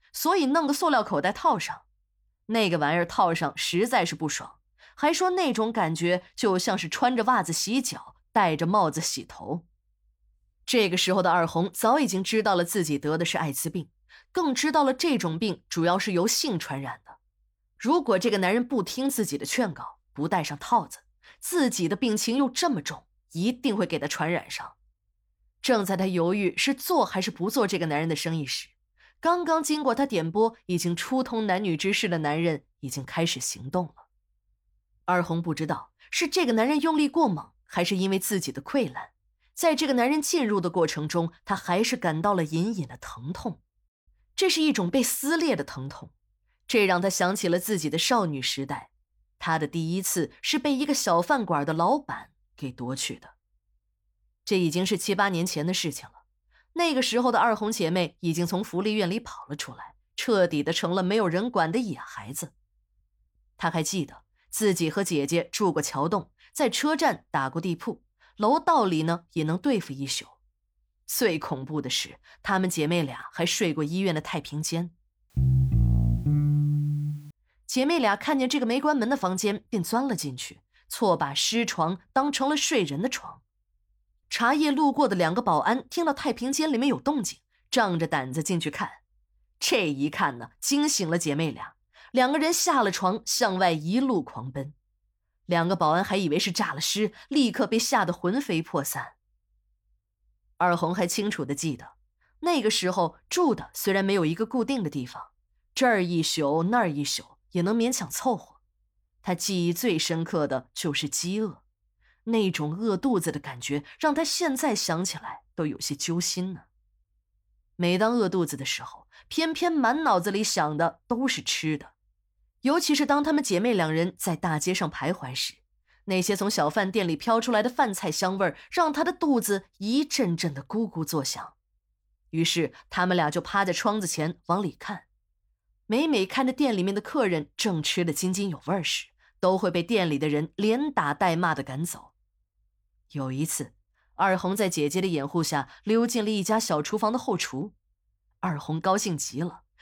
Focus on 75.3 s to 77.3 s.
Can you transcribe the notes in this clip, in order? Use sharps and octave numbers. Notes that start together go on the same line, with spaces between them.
C2
A#1
D3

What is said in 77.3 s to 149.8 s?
姐妹俩看见这个没关门的房间，便钻了进去，错把尸床当成了睡人的床。茶叶路过的两个保安听到太平间里面有动静。仗着胆子进去看，这一看呢，惊醒了姐妹俩。两个人下了床，向外一路狂奔。两个保安还以为是诈了尸，立刻被吓得魂飞魄散。二红还清楚的记得，那个时候住的虽然没有一个固定的地方，这儿一宿那儿一宿也能勉强凑合。他记忆最深刻的就是饥饿，那种饿肚子的感觉，让他现在想起来都有些揪心呢。每当饿肚子的时候，偏偏满脑子里想的都是吃的。尤其是当她们姐妹两人在大街上徘徊时，那些从小饭店里飘出来的饭菜香味儿让她的肚子一阵阵的咕咕作响。于是，他们俩就趴在窗子前往里看。每每看着店里面的客人正吃得津津有味时，都会被店里的人连打带骂的赶走。有一次。二红在姐姐的掩护下溜进了一家小厨房的后厨，二红高兴极了，